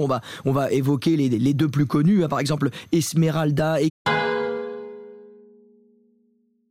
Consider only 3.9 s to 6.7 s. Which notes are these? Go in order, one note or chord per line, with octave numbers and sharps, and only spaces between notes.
G#3 A#3 G#4 B4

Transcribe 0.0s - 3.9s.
On va on va évoquer les les deux plus connus, hein, par exemple Esmeralda et